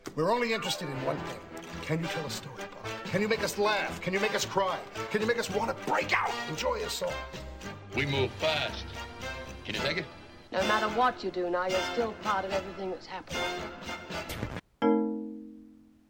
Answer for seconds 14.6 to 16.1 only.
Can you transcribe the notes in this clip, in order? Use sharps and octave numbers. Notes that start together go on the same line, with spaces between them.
A3 C4 D#4 A#4 C#5